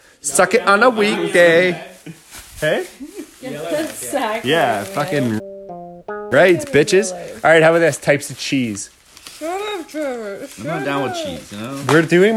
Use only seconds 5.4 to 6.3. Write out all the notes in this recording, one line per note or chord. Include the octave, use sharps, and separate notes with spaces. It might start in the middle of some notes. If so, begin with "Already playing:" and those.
Already playing: G3
F3
G#3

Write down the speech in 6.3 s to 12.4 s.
right, bitches. All right, how about this? Types of cheese. Shut up, Trevor. I'm not down with cheese, you know? We're doing